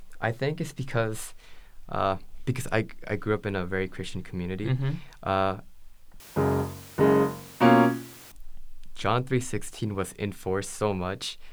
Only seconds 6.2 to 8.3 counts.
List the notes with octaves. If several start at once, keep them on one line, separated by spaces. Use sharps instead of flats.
F#1 F#2 C#3 G#3
F#1 F#2 C#3 G#3
B2 A#3 C#4 F4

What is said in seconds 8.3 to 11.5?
John three sixteen was enforced so much,